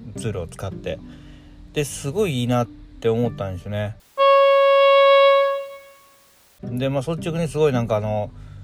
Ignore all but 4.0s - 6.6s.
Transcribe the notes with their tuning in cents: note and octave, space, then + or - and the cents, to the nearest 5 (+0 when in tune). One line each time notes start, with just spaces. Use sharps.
C#5 -5